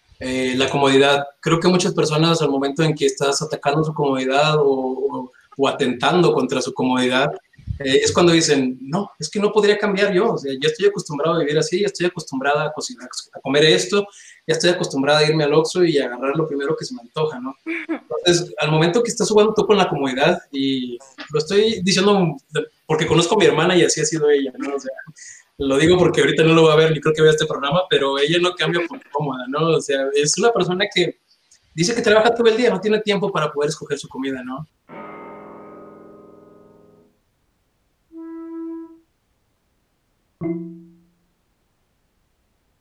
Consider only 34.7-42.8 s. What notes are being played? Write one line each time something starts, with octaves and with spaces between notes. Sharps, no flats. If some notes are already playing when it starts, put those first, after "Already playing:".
E2 G#2 G#3
E4
F3 E4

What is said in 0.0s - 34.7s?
Eh, la comodidad. Creo que muchas personas al momento en que estás atacando su comodidad o, atentando contra su comodidad, eh, es cuando dicen, no, es que no podría cambiar yo, o sea, ya estoy acostumbrado a vivir así, ya estoy acostumbrada a cocinar, a comer esto, ya estoy acostumbrada a irme al Oxxo y agarrar lo primero que se me antoja, ¿no? Entonces, al momento que estás jugando tú con la comodidad, y lo estoy diciendo porque conozco a mi hermana y así ha sido ella, ¿no? O sea, lo digo porque ahorita no lo va a ver ni creo que vea este programa, pero ella no cambia por cómoda, ¿no? O sea, es una persona que dice que trabaja todo el día, no tiene tiempo para poder escoger su comida, ¿no?